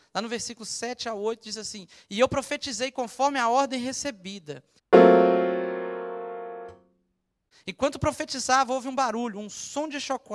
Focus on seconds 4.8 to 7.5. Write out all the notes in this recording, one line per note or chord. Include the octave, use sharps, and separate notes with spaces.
F#3 A3 A#3 C4 F4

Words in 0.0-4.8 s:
Lá no versículo 7 a 8 diz assim: E eu profetizei conforme a ordem recebida.